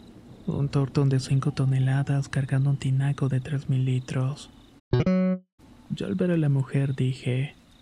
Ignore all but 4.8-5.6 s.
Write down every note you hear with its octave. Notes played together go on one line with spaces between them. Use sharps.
B2
D#3
F#3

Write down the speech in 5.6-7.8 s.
Yo al ver a la mujer dije,